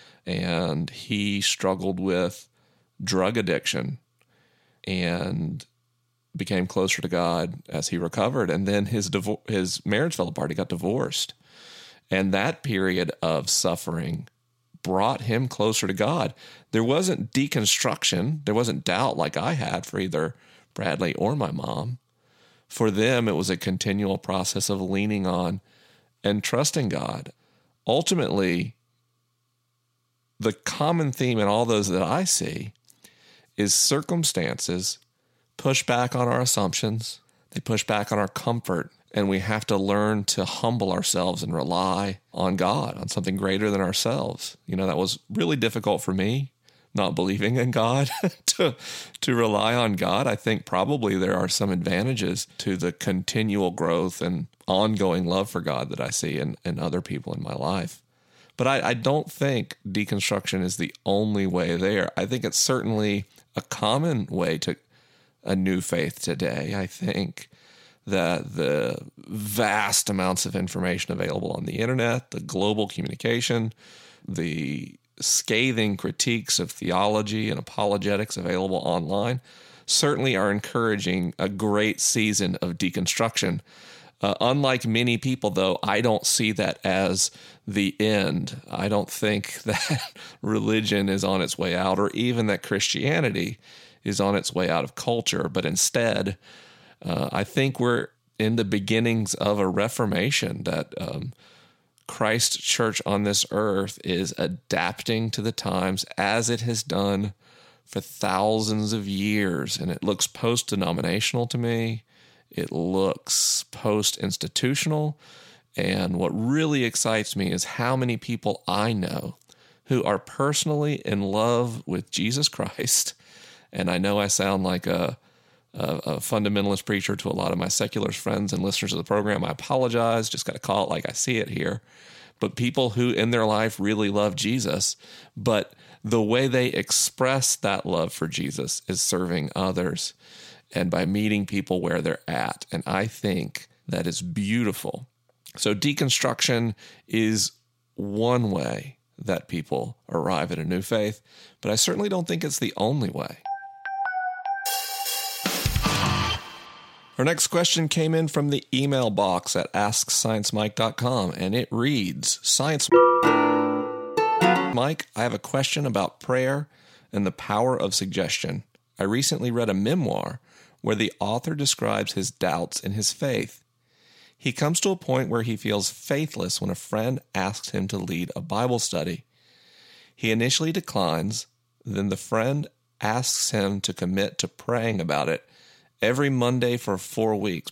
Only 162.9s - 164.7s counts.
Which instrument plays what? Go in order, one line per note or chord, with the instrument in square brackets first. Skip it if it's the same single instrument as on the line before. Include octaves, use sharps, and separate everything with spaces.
[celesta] F4 B4 D6
[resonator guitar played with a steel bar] A2 D4 A#4
A4
F#3 B3 F4
C#4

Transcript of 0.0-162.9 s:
and he struggled with drug addiction and became closer to God as he recovered. And then his divor- his marriage fell apart. He got divorced, and that period of suffering brought him closer to God. There wasn't deconstruction. There wasn't doubt like I had for either Bradley or my mom. For them, it was a continual process of leaning on and trusting God. Ultimately, the common theme in all those that I see is circumstances push back on our assumptions, they push back on our comfort, and we have to learn to humble ourselves and rely on God, on something greater than ourselves. You know, that was really difficult for me, not believing in God, to, to rely on God. I think probably there are some advantages to the continual growth and ongoing love for God that I see in, in other people in my life. But I, I don't think deconstruction is the only way there. I think it's certainly a common way to a new faith today. I think that the vast amounts of information available on the internet, the global communication, the scathing critiques of theology and apologetics available online certainly are encouraging a great season of deconstruction. Uh, unlike many people, though, I don't see that as the end. I don't think that religion is on its way out or even that Christianity is on its way out of culture, but instead, uh, I think we're in the beginnings of a reformation that um, Christ Church on this earth is adapting to the times as it has done for thousands of years. And it looks post denominational to me, it looks post institutional. And what really excites me is how many people I know who are personally in love with Jesus Christ. And I know I sound like a, a, a fundamentalist preacher to a lot of my secular friends and listeners of the program. I apologize. Just got to call it like I see it here. But people who in their life really love Jesus, but the way they express that love for Jesus is serving others and by meeting people where they're at. And I think that is beautiful. So, deconstruction is one way that people arrive at a new faith, but I certainly don't think it's the only way. Our next question came in from the email box at AskScienceMike.com, and it reads Science